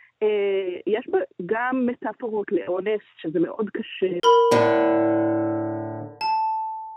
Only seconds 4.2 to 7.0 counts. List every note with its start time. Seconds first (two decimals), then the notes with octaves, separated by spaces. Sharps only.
4.23 A#4 B5
4.51 A2 D3
6.21 A5